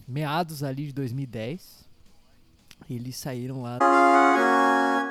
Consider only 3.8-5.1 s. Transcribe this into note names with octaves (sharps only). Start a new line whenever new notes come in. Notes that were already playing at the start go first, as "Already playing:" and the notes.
Already playing: C#4 F4 G#4
F5
F#5
A#3 C#4 F#4 G#5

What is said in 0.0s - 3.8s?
meados ali de 2010, eles saíram lá